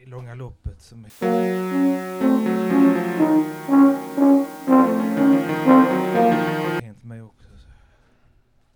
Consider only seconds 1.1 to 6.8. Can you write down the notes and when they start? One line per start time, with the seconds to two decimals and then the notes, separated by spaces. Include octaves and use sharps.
1.22 F#3 A#3
1.72 C#4
2.21 A3 C4
2.46 F#3
2.70 F3 C#4
2.95 F3
3.19 D#3 D#4
3.68 C#4
4.17 C#4
4.67 F3 C4
4.84 A3
5.00 C#4
5.16 D#3 C#4
5.33 F3
5.49 D#3
5.66 C4
5.91 F#3
6.14 F3 A#3
6.32 D#3
6.47 D#3
6.64 F3